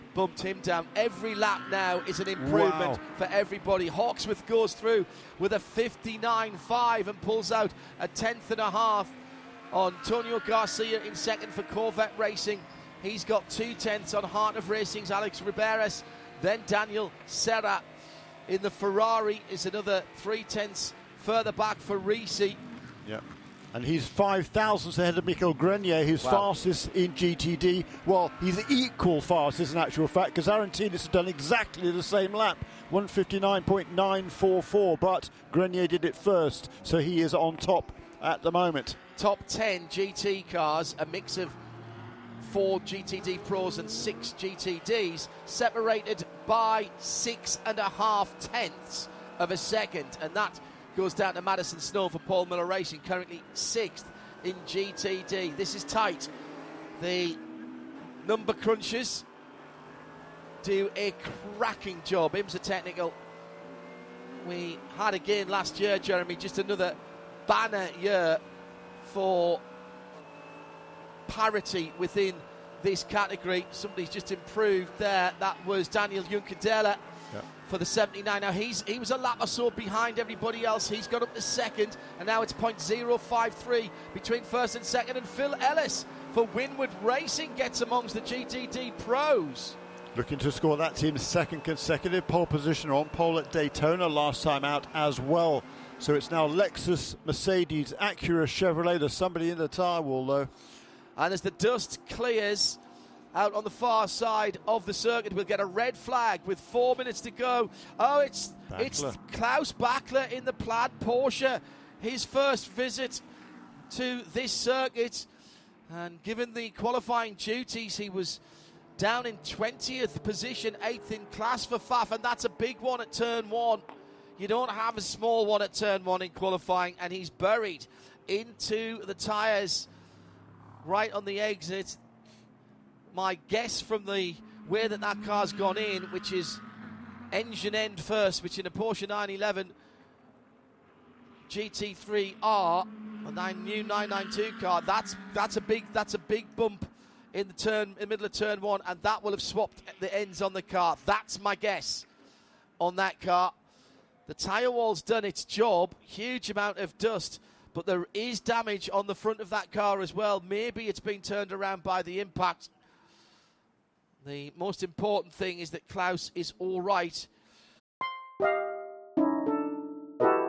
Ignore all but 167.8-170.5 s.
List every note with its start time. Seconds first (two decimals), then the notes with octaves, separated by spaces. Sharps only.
168.01 C6
168.40 G4 D#5 F5
169.17 C#4 D#4 E4
169.46 D4 A4
170.20 E4 F#4 G4 A4 B4 D#5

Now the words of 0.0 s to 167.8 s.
bumped him down. Every lap now is an improvement Wow. for everybody. Hawksworth goes through with a 59.5 and pulls out a tenth and a half Antonio Garcia in second for Corvette Racing. He's got two tenths on Heart of Racing's Alex Riberas. Then Daniel Serra in the Ferrari is another three tenths further back for Risi. Yeah. And he's five thousandths ahead of Michael Grenier, who's Wow. fastest in GTD. Well, he's equal fastest in actual fact, because Aaron has done exactly the same lap, 159.944, but Grenier did it first, so he is on top at the moment. Top 10 GT cars, a mix of four GTD Pros and six GTDs, separated by six and a half tenths of a second. And that goes down to Madison Snow for Paul Miller Racing, currently sixth in GTD. This is tight. The number crunchers do a cracking job. IMSA Technical. We had again last year, Jeremy, just another banner year for parity within this category. Somebody's just improved there. That was Daniel Juncadella Yeah. for the 79. Now he's he was a lap or so behind everybody else. He's got up to second, and now it's .053 between first and second. And Phil Ellis for Winward Racing gets amongst the GTD pros. Looking to score that team's second consecutive pole position on pole at Daytona last time out as well. So it's now Lexus, Mercedes, Acura, Chevrolet. There's somebody in the tyre wall though. And as the dust clears out on the far side of the circuit, we'll get a red flag with four minutes to go. Oh, it's it's Klaus Bachler in the plaid Porsche. His first visit to this circuit. And given the qualifying duties, he was down in 20th position, 8th in class for Pfaff, and that's a big one at turn one. You don't have a small one at turn one in qualifying, and he's buried into the tyres right on the exit. My guess from the way that that car's gone in, which is engine end first, which in a Porsche 911 GT3R, a new 992 car, that's that's a big that's a big bump in the turn in the middle of turn one, and that will have swapped the ends on the car. That's my guess on that car. The tyre wall's done its job, huge amount of dust, but there is damage on the front of that car as well. Maybe it's been turned around by the impact. The most important thing is that Klaus is all right.